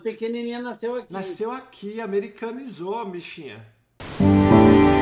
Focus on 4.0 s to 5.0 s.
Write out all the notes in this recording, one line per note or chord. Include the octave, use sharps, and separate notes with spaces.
E2 G2 D3 G3 D4 G4
A2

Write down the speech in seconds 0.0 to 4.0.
pequenininha nasceu aqui. Nasceu aqui, americanizou a bichinha.